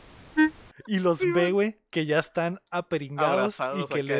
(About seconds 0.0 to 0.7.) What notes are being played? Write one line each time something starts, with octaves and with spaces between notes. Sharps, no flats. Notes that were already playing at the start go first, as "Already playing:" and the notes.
D#4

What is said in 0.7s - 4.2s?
y los Sí, ve, güey. que ya están aperingados y que el dice.